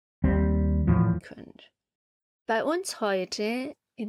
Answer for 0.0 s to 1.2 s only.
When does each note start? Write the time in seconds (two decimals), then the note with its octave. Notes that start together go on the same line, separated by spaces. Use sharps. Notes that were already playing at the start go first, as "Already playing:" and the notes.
0.24 D#2 G3 C4
0.87 E2 A2 F3